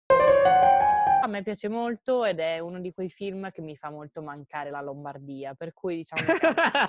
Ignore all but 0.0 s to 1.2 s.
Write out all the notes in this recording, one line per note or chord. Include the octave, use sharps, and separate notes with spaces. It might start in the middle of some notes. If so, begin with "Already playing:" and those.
C5
D5
C#5
F#5
G5
G#5
G5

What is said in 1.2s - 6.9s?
a me piace molto ed è uno di quei film che mi fa molto mancare la Lombardia, per cui diciamo